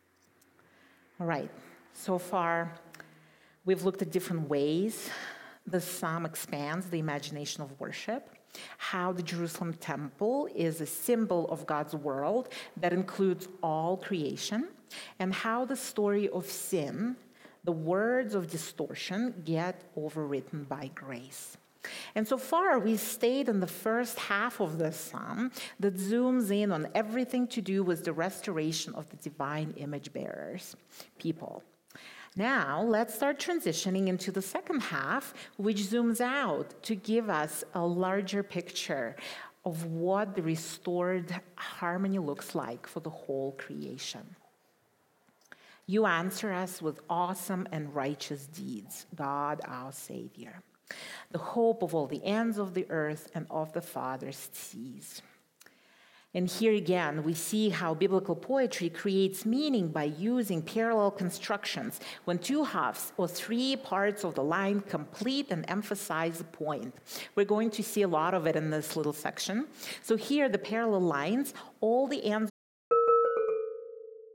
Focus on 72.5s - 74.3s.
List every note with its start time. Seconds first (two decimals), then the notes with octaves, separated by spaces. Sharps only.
72.91 A#4
73.08 A#4
73.25 C5
73.37 A4
73.48 A4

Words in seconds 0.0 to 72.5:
All right, so far we've looked at different ways the psalm expands the imagination of worship, how the Jerusalem temple is a symbol of God's world that includes all creation, and how the story of sin, the words of distortion, get overwritten by grace. And so far, we stayed in the first half of the psalm that zooms in on everything to do with the restoration of the divine image bearers, people. Now, let's start transitioning into the second half, which zooms out to give us a larger picture of what the restored harmony looks like for the whole creation. You answer us with awesome and righteous deeds, God our Savior, the hope of all the ends of the earth and of the Father's seas. And here again, we see how biblical poetry creates meaning by using parallel constructions when two halves or three parts of the line complete and emphasize the point. We're going to see a lot of it in this little section. So here, the parallel lines, all the ends